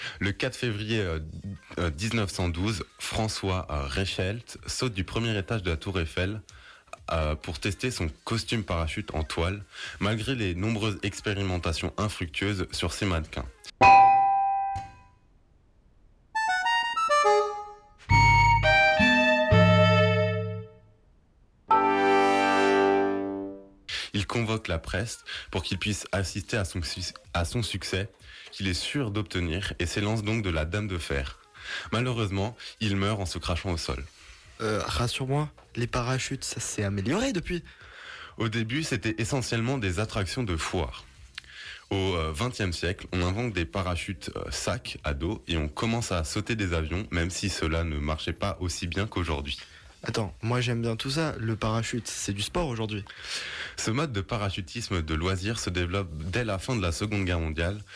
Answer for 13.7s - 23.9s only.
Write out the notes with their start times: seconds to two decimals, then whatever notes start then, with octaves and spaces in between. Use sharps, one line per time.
13.81 G5 B5 D#7
16.35 A5
16.48 F#5
16.65 A#5
16.84 A#5
16.97 E6
17.10 D5
17.25 G#4
18.10 G#1 G#2 C#3 A#5 C#7
18.64 D#5 G5
18.99 G#3 B3 A5
19.52 G#2 F3 A4
21.71 G2 B3 G4 A4 A5 E6